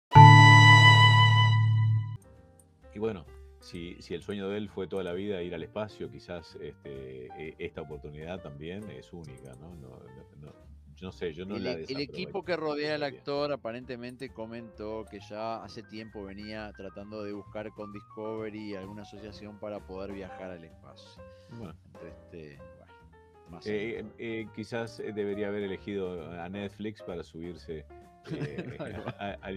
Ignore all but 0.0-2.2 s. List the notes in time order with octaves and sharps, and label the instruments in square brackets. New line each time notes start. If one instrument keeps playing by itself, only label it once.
[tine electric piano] A2 [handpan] D3 [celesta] A5 [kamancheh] B5